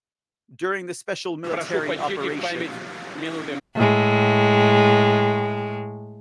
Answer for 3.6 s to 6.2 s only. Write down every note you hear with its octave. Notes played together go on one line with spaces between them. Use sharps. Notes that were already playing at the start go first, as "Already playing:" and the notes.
A2 G#3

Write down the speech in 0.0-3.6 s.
during the special military operation.